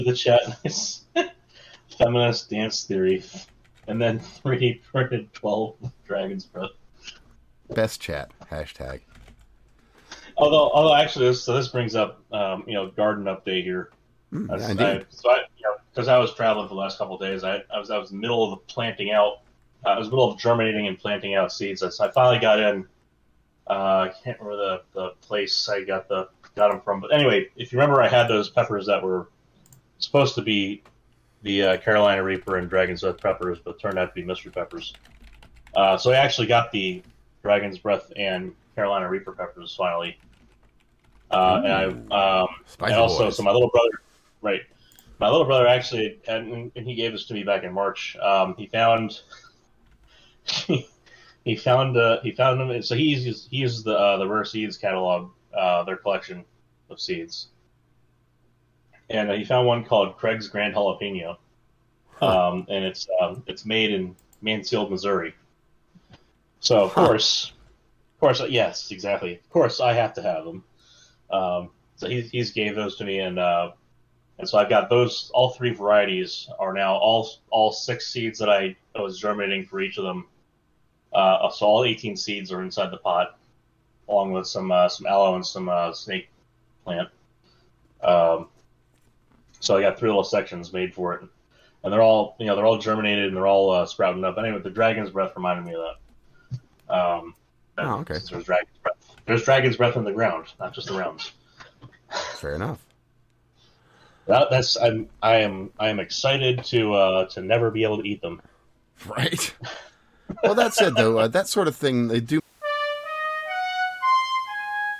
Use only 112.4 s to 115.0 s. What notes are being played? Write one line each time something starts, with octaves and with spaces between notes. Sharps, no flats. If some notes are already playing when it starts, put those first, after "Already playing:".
D5
D#5
F#5
C6
G#5